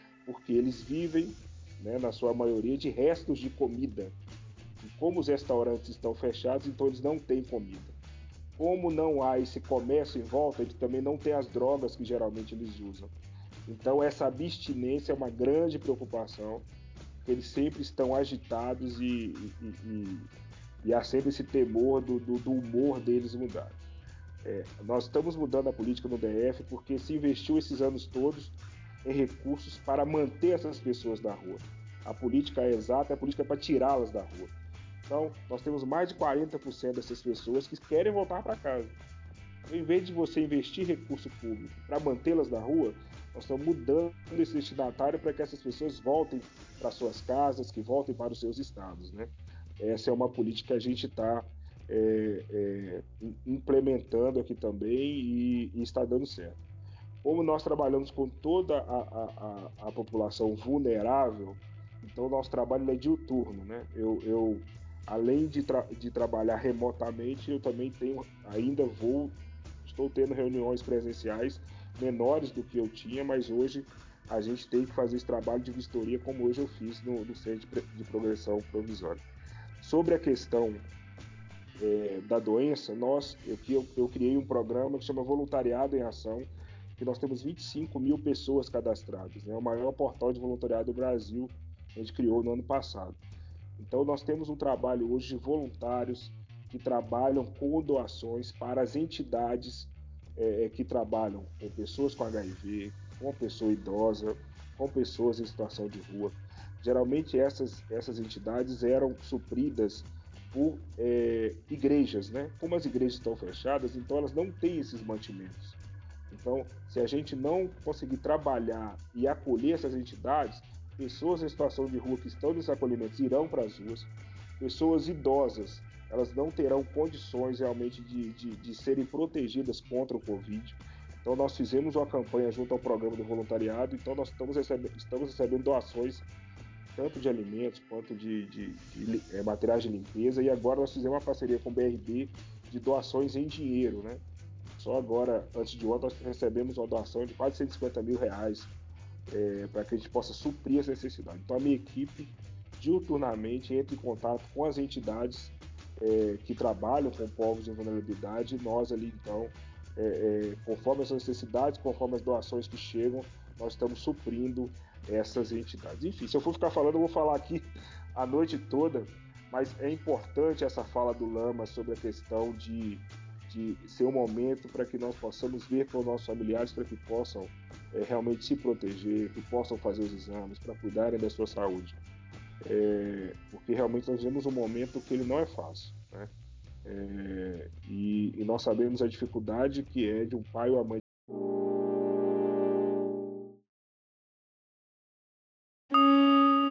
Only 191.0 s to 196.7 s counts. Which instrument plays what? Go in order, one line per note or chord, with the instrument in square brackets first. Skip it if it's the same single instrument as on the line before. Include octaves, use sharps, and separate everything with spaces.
[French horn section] A#2 G#3 D4 G4
[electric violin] C#4 [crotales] D#6